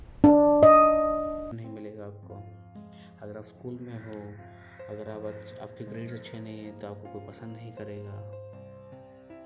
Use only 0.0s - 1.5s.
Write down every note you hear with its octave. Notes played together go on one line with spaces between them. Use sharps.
D4
D#5